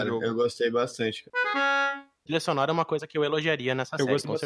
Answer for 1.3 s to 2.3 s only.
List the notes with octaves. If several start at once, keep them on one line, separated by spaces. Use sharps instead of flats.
B4
G#4
C#4